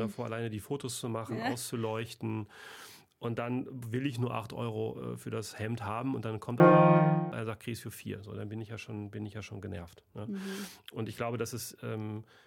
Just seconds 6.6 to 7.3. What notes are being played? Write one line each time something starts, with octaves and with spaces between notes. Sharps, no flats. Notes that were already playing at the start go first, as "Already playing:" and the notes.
Already playing: D#3 F3